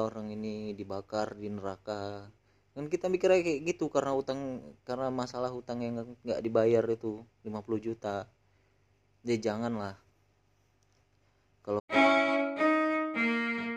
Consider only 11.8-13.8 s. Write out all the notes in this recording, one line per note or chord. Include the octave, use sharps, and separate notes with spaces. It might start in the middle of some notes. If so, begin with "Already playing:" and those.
C#4 E4
D#4
A#3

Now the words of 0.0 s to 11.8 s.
orang ini dibakar di neraka. Kan kita mikirnya kayak gitu karena utang karena masalah hutang yang nggak dibayar itu 50 juta. Ya janganlah. Kalau